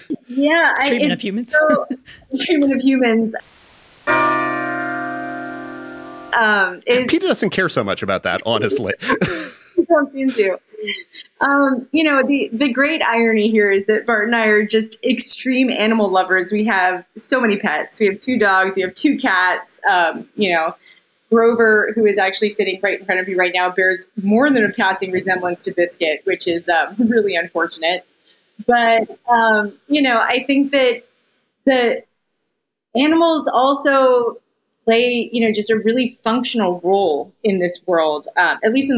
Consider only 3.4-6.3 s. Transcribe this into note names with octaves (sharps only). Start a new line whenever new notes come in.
C3 D#4 F4 D5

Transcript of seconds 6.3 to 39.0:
Um, PETA doesn't care so much about that, honestly. don't seem to. Um, you know, the the great irony here is that Bart and I are just extreme animal lovers. We have so many pets. We have two dogs. We have two cats. Um, you know, Grover, who is actually sitting right in front of you right now, bears more than a passing resemblance to Biscuit, which is um, really unfortunate. But um, you know, I think that the animals also play, you know, just a really functional role in this world, um, at least in